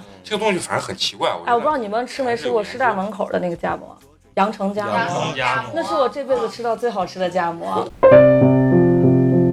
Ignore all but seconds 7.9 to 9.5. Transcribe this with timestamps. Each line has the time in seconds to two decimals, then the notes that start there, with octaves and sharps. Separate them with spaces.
8.03 C5
8.11 C3 D5
8.41 C3
8.71 F3
9.03 C3
9.32 F3